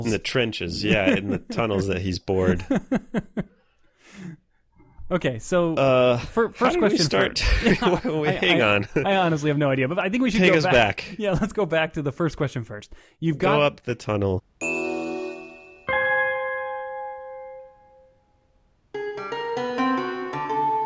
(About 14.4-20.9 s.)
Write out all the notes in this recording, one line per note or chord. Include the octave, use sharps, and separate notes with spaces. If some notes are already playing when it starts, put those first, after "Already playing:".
E2 F#4 D#7 E7
C5 G#5
G#4
G3
A#4
B3
C4
F#4
D3
A4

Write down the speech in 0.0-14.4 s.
in the trenches. Yeah, in the tunnels that he's bored. okay, so Uh, how first question start? first. Wait, hang I- on. I honestly have no idea, but I think we should Take go us back. back. Yeah, let's go back to the first question first. You've got Go up the tunnel.